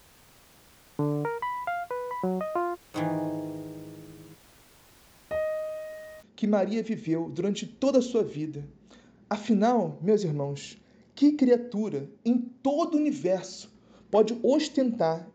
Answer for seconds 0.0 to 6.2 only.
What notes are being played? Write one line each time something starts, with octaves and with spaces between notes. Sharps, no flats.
D3
A#4
B5
F5
B4
B5
F#3
D#5
F4
G#2 D#3 E3
D#5